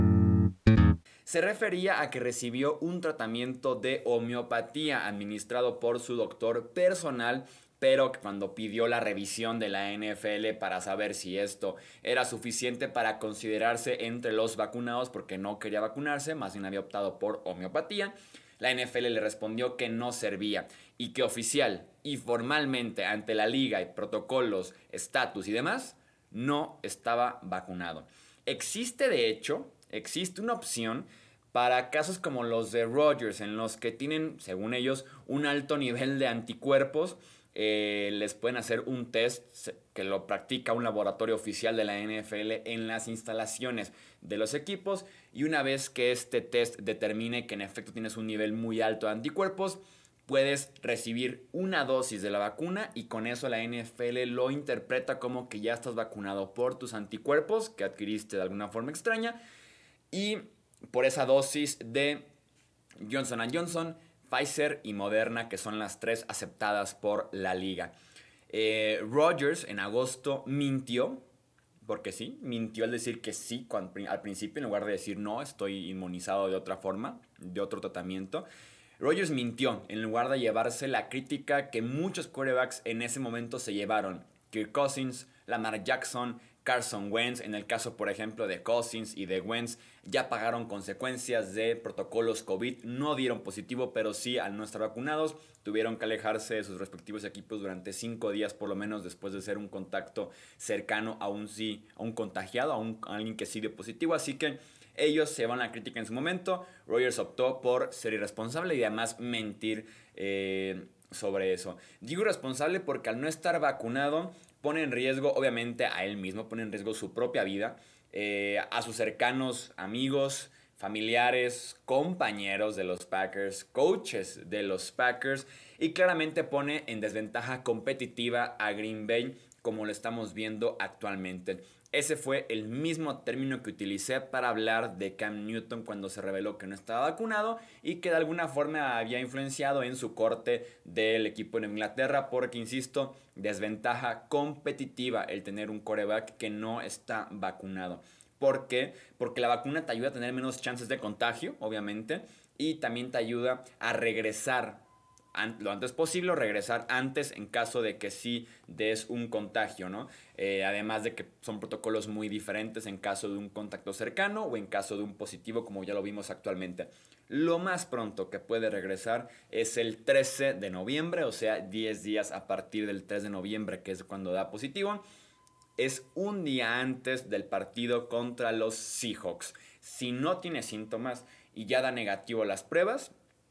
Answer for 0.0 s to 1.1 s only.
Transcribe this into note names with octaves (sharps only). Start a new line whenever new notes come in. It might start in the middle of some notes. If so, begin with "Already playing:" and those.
Already playing: F#2 A2
A2
E2 G#2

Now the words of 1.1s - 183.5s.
Se refería a que recibió un tratamiento de homeopatía administrado por su doctor personal pero cuando pidió la revisión de la NFL para saber si esto era suficiente para considerarse entre los vacunados porque no quería vacunarse, más bien había optado por homeopatía, la NFL le respondió que no servía y que oficial y formalmente ante la liga y protocolos, estatus y demás, no estaba vacunado. Existe de hecho, existe una opción para casos como los de Rogers, en los que tienen, según ellos, un alto nivel de anticuerpos, eh, les pueden hacer un test que lo practica un laboratorio oficial de la NFL en las instalaciones de los equipos. Y una vez que este test determine que en efecto tienes un nivel muy alto de anticuerpos, puedes recibir una dosis de la vacuna y con eso la NFL lo interpreta como que ya estás vacunado por tus anticuerpos que adquiriste de alguna forma extraña. Y por esa dosis de Johnson Johnson Pfizer y Moderna, que son las tres aceptadas por la liga. Eh, Rogers en agosto mintió, porque sí, mintió al decir que sí al principio, en lugar de decir no, estoy inmunizado de otra forma, de otro tratamiento. Rogers mintió en lugar de llevarse la crítica que muchos quarterbacks en ese momento se llevaron. Kirk Cousins, Lamar Jackson, Carson Wentz, en el caso por ejemplo de Cousins y de Wentz, ya pagaron consecuencias de protocolos COVID, no dieron positivo, pero sí al no estar vacunados, tuvieron que alejarse de sus respectivos equipos durante cinco días por lo menos después de ser un contacto cercano a un sí, a un contagiado, a, un, alguien que sí dio positivo, así que ellos se van a la crítica en su momento, Rogers optó por ser irresponsable y además mentir. Eh, sobre eso. Digo responsable porque al no estar vacunado pone en riesgo, obviamente, a él mismo, pone en riesgo su propia vida, eh, a sus cercanos amigos, familiares, compañeros de los Packers, coaches de los Packers y claramente pone en desventaja competitiva a Green Bay como lo estamos viendo actualmente. Ese fue el mismo término que utilicé para hablar de Cam Newton cuando se reveló que no estaba vacunado y que de alguna forma había influenciado en su corte del equipo en Inglaterra porque, insisto, desventaja competitiva el tener un coreback que no está vacunado. ¿Por qué? Porque la vacuna te ayuda a tener menos chances de contagio, obviamente, y también te ayuda a regresar lo antes posible, regresar antes en caso de que sí des un contagio, ¿no? Eh, además de que son protocolos muy diferentes en caso de un contacto cercano o en caso de un positivo, como ya lo vimos actualmente. Lo más pronto que puede regresar es el 13 de noviembre, o sea, 10 días a partir del 3 de noviembre, que es cuando da positivo. Es un día antes del partido contra los Seahawks. Si no tiene síntomas y ya da negativo las pruebas,